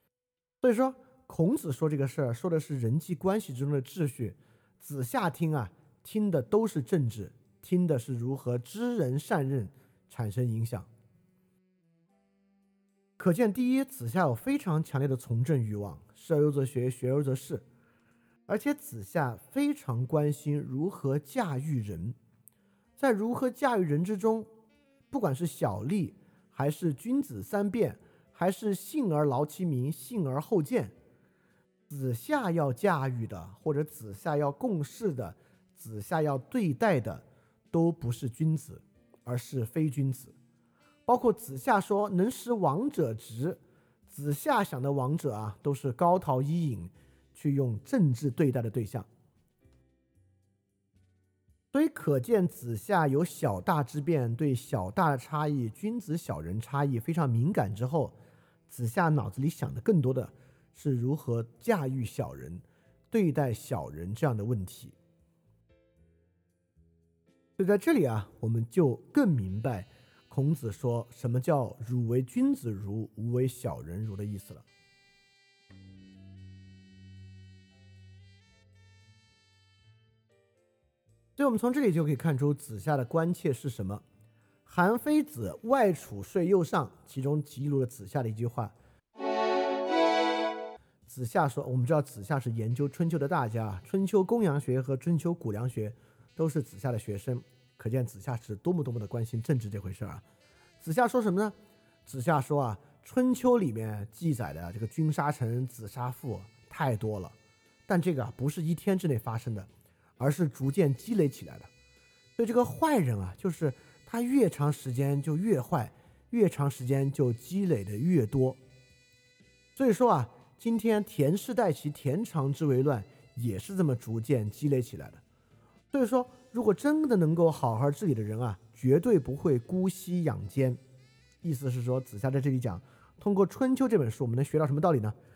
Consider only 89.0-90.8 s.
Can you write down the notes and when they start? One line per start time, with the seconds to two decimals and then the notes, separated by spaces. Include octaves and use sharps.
89.20 A3 C#4 F#4
89.88 A3 E4 B4 F#5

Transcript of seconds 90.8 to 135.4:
子夏说：“我们知道子夏是研究春秋的大家，春秋公羊学和春秋谷梁学都是子夏的学生，可见子夏是多么多么的关心政治这回事儿啊。”子夏说什么呢？子夏说啊，春秋里面记载的这个君杀臣、子杀父太多了，但这个啊不是一天之内发生的，而是逐渐积累起来的。所以这个坏人啊，就是他越长时间就越坏。越长时间就积累的越多，所以说啊，今天田氏代齐，田常之为乱，也是这么逐渐积累起来的。所以说，如果真的能够好好治理的人啊，绝对不会姑息养奸。意思是说，子夏在这里讲，通过《春秋》这本书，我们能学到什么道理呢？